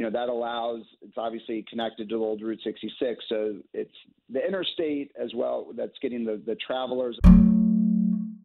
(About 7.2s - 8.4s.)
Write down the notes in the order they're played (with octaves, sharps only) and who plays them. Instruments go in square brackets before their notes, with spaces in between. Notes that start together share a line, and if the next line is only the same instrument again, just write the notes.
[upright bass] F#3 A3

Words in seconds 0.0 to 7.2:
know that allows it's obviously connected to old Route 66, so it's the interstate as well that's getting the the travelers